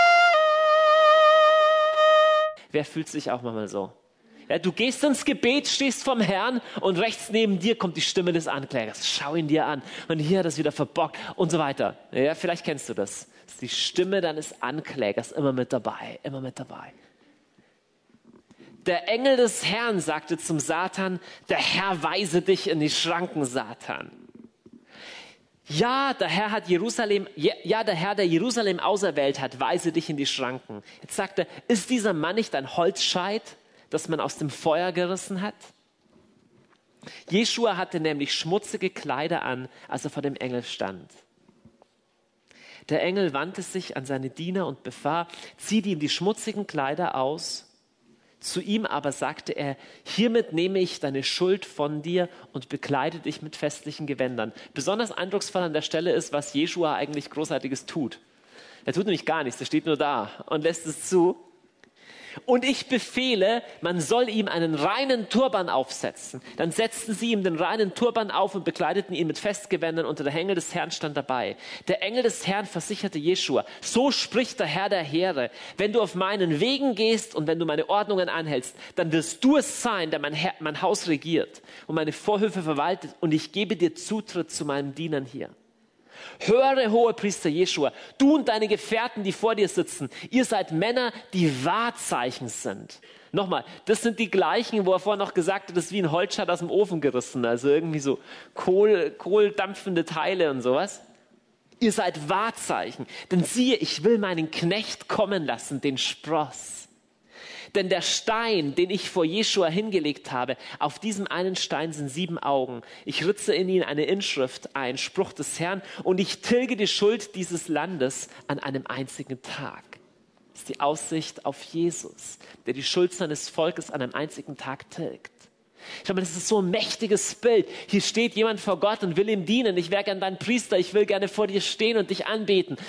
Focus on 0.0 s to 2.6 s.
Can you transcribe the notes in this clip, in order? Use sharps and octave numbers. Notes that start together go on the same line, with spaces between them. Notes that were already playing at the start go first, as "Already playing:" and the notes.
Already playing: F5
D#5
D#5